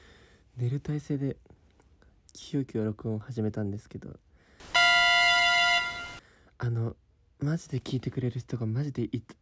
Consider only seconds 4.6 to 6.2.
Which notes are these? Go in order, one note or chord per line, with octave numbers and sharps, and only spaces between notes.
F5 B5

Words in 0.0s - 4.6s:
寝る体勢で急遽録音を始めたんですけど